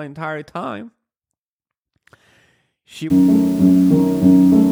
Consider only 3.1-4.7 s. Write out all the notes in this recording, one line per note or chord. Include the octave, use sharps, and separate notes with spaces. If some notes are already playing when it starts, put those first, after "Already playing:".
Already playing: F#2 D#3
A3
F#2
D#3
F#2
A3